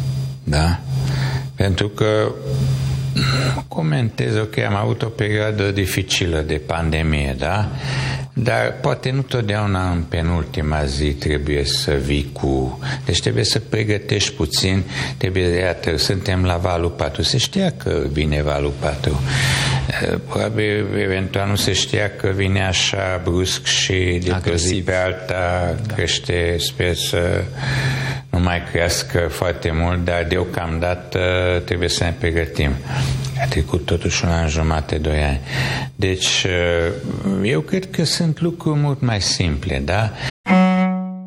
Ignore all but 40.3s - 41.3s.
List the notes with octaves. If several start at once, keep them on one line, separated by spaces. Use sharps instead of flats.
F#3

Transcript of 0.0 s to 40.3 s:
Da? Pentru că comentez, ok, am avut o perioadă dificilă de pandemie, da? Dar poate nu totdeauna în penultima zi trebuie să vii cu... Deci trebuie să pregătești puțin, trebuie, iată, suntem la valul 4. Se știa că vine valul 4. Eh, probabil, eventual, nu se știa că vine așa brusc și de pe zi pe alta da. crește, sper să nu mai crească foarte mult, dar deocamdată trebuie să ne pregătim. A trecut totuși un an jumate, doi ani. Deci, eu cred că sunt lucruri mult mai simple, da?